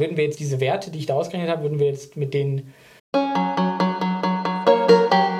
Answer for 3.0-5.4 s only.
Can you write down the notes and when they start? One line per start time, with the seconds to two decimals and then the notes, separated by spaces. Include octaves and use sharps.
3.14 C#4
3.35 F#3
3.57 F#3
3.80 F#3
4.01 F#3
4.23 F#3
4.45 F#3
4.67 A#3 C#5
4.88 F#3 A#4
5.11 F#3 G4